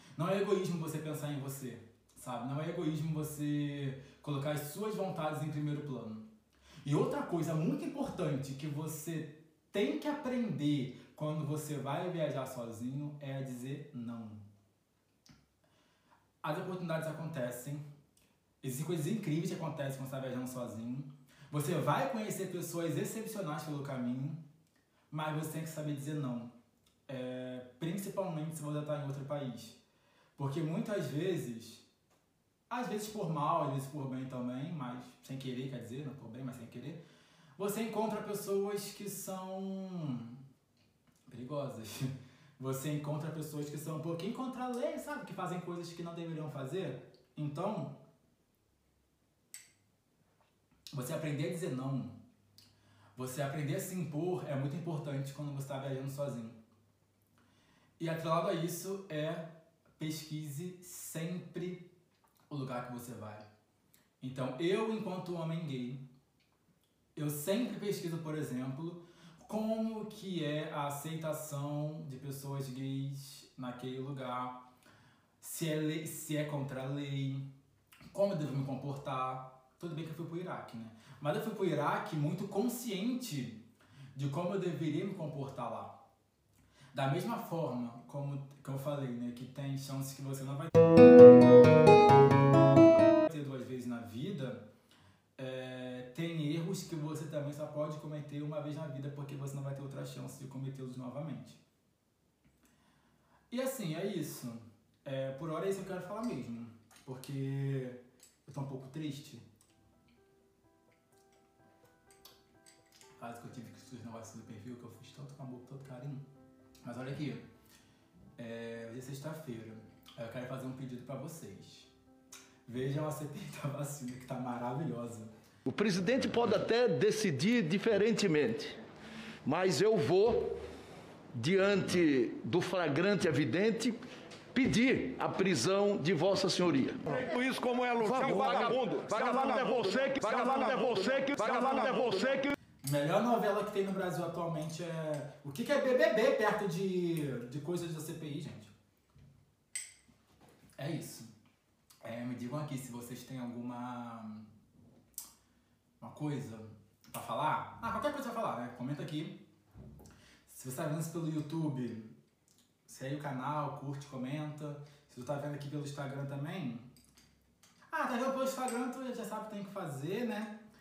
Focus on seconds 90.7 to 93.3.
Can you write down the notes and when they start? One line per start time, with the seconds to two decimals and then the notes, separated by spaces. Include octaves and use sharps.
90.75 E3
90.97 B3
91.19 B2
91.41 D#4
91.64 D#3
91.87 G#4
92.09 C#3
92.31 C#3
92.53 E4
92.76 E4
92.99 D#4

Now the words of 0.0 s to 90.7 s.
Não é egoísmo você pensar em você, sabe? Não é egoísmo você colocar as suas vontades em primeiro plano. E outra coisa muito importante que você tem que aprender quando você vai viajar sozinho é a dizer não. As oportunidades acontecem, Existem coisas incríveis que acontecem quando você está viajando sozinho. Você vai conhecer pessoas excepcionais pelo caminho, mas você tem que saber dizer não. É, principalmente se você está em outro país. Porque muitas vezes, às vezes por mal, às vezes por bem também, mas sem querer, quer dizer, não por bem, mas sem querer, você encontra pessoas que são perigosas. Você encontra pessoas que são um pouquinho contra a lei, sabe? Que fazem coisas que não deveriam fazer. Então, você aprender a dizer não, você aprender a se impor é muito importante quando você está viajando sozinho. E atrelado a isso é pesquise sempre o lugar que você vai. Então, eu, enquanto homem gay, eu sempre pesquiso, por exemplo, como que é a aceitação de pessoas gays naquele lugar, se é, lei, se é contra a lei, como eu devo me comportar, tudo bem que eu fui pro Iraque, né? Mas eu fui pro Iraque muito consciente de como eu deveria me comportar lá. Da mesma forma, como que eu falei, né, que tem chances que você não vai